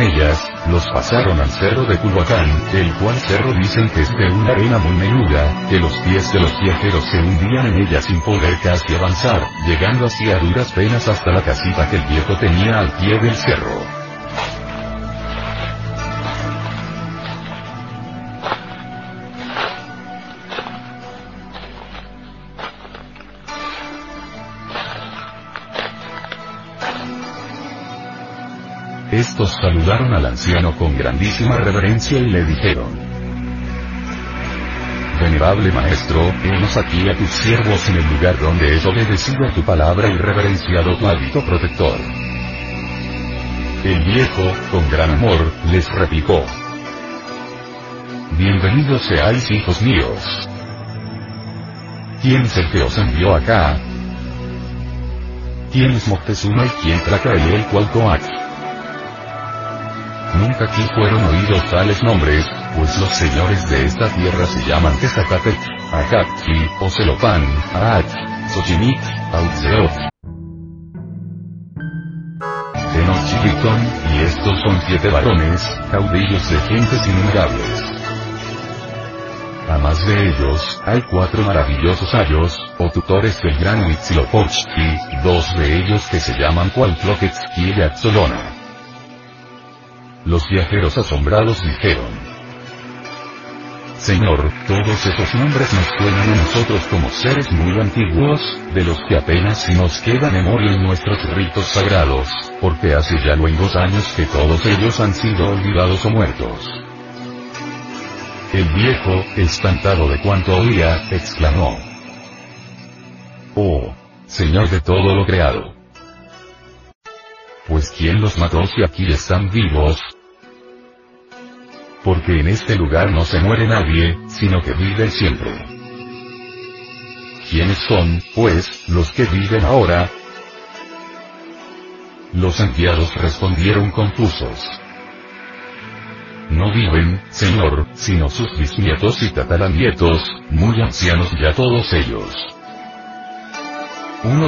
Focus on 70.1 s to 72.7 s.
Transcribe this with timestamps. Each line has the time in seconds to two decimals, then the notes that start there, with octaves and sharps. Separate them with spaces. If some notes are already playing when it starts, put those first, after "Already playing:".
70.24 F1 C2 E3
70.95 G#2 E3 F#3
71.76 C#2 D#3 E3 D4 G6
72.41 G#4 B4 C#5 B5 E6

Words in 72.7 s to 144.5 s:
Tenochtitlan, y estos son siete varones, caudillos de gentes innumerables. Además de ellos, hay cuatro maravillosos ayos, o tutores del gran Huitzilopochtli, dos de ellos que se llaman Cualtloquetzki y Axolona. Los viajeros asombrados dijeron, Señor, todos esos nombres nos suenan a nosotros como seres muy antiguos, de los que apenas nos queda memoria en nuestros ritos sagrados, porque hace ya luengos años que todos ellos han sido olvidados o muertos. El viejo, espantado de cuanto oía, exclamó. Oh, Señor de todo lo creado. Pues ¿quién los mató si aquí están vivos, porque en este lugar no se muere nadie, sino que vive siempre. ¿Quiénes son, pues, los que viven ahora? Los enviados respondieron confusos. No viven, Señor, sino sus bisnietos y tataranietos, muy ancianos ya todos ellos. Uno